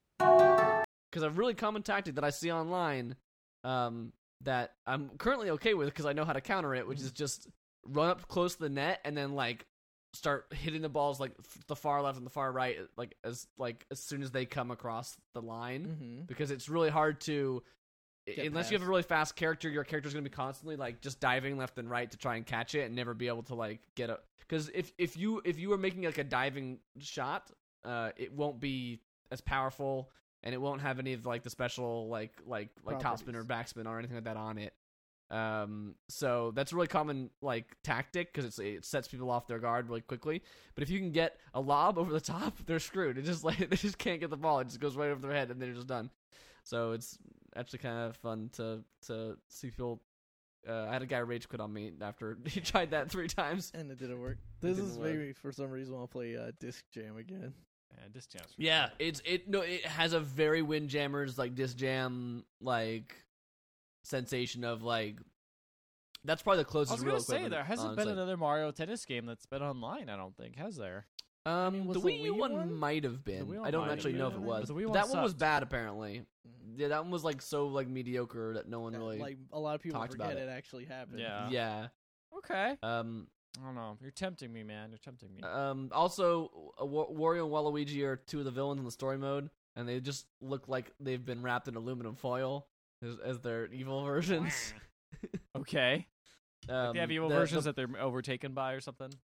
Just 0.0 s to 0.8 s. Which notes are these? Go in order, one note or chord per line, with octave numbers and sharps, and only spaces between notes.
F#4 E5 G#5 C6
G4
A4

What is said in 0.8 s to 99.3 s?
Because a really common tactic that I see online, um, that I'm currently okay with because I know how to counter it, which is just run up close to the net and then like start hitting the balls like f- the far left and the far right, like as like as soon as they come across the line, Mm-hmm. because it's really hard to. Get unless you have a really fast character, your character's gonna be constantly like just diving left and right to try and catch it, and never be able to like get a. Because if if you if you were making like a diving shot, uh, it won't be as powerful, and it won't have any of like the special like like like topspin or backspin or anything like that on it. Um, so that's a really common like tactic because it sets people off their guard really quickly. But if you can get a lob over the top, they're screwed. It just like they just can't get the ball. It just goes right over their head, and they're just done. So it's actually kind of fun to to see people. Uh, I had a guy rage quit on me after he tried that three times. And it didn't work. This didn't is work. maybe for some reason I'll play uh, Disc Jam again. Yeah, this jams. Yeah, it's it no, it has a very Windjammers like disc jam like sensation of like. That's probably the closest. I closest. was real gonna say there hasn't honestly. been another Mario Tennis game that's been online. I don't think has there. Um, mean, the the Wii U Wii one, one? might have been. I don't actually know if it was. But the Wii one that one was bad apparently. Yeah, that one was like so like mediocre that no one Yeah, really. like a lot of people talked about forget it. it. actually happened. Yeah. yeah. Okay. Um. I don't know. You're tempting me, man. You're tempting me. Um. Also, uh, Wa- Wario and Waluigi are two of the villains in the story mode, and they just look like they've been wrapped in aluminum foil as, as their evil versions. okay. Um, they have evil the- versions the- that they're overtaken by or something.